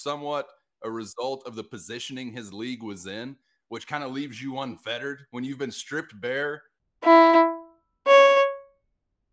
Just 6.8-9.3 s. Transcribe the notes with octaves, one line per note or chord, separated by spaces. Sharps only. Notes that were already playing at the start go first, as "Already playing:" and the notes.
E4
C#5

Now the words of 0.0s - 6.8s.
somewhat a result of the positioning his league was in, which kind of leaves you unfettered when you've been stripped bare.